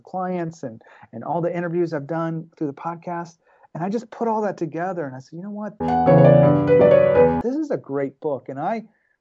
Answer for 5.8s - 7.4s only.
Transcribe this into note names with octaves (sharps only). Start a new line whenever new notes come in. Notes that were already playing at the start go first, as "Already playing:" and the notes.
Already playing: E2
F#5
C#3 E3 C#5
C#5
D5
G2
B4
F#3 D5
C#5
E2 B4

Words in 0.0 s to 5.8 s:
clients and and all the interviews I've done through the podcast. And I just put all that together and I said, you know what?